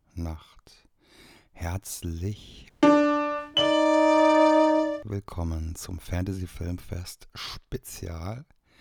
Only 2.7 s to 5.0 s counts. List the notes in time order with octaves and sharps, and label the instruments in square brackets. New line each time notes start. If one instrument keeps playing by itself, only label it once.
[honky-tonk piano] D4
[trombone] D#4 [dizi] D5 [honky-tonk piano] F#7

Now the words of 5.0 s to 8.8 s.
willkommen zum Fantasy Filmfest Spezial.